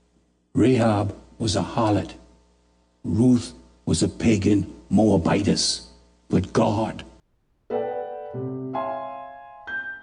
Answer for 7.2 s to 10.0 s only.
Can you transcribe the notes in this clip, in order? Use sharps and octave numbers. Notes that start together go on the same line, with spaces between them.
A4 B4 D5 F#5 G5
C3
C#5 E5 F5 G#5 C6
G6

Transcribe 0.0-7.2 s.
Rahab was a harlot. Ruth was a pagan Moabitess. But God